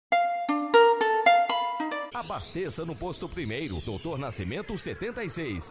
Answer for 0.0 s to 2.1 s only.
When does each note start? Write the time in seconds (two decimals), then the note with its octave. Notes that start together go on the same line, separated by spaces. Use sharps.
0.12 F5
0.49 D4
0.74 A#4
1.01 A4
1.26 F5
1.49 B5
1.80 D#4
1.91 D5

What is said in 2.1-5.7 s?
Abasteça no Posto Primeiro, Doutor Nascimento 76.